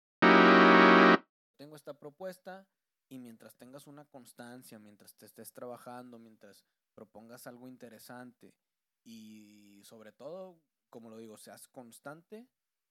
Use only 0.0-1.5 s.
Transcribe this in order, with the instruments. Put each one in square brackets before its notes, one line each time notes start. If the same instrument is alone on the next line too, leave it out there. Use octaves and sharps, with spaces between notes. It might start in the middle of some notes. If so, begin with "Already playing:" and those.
[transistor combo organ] F#3 A#3 C#4 D#4 E4 G4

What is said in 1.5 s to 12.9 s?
tengo esta propuesta y mientras tengas una constancia, mientras te estés trabajando, mientras propongas algo interesante y sobre todo, como lo digo, seas constante,